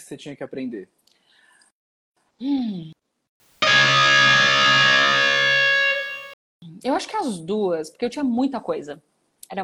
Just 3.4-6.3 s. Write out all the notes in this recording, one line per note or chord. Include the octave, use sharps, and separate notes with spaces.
C#5 D#5